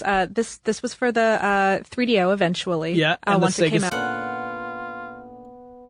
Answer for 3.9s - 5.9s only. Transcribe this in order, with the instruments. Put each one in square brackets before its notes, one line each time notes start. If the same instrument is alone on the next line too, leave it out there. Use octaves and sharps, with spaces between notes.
[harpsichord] A#2 D3 C#4 [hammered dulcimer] B3 [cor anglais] F4 [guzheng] F#5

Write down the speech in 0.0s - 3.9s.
uh, this this was for the uh, 3DO eventually. Yeah, uh, and uh, once the Sega it came